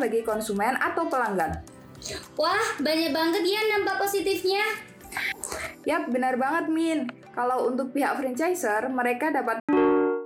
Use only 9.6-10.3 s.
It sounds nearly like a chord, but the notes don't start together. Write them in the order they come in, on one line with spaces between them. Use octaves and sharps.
D4 F#4 A#4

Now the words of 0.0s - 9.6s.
bagi konsumen atau pelanggan. Wah, banyak banget ya nampak positifnya. Yap, benar banget Min. Kalau untuk pihak franchiser, mereka dapat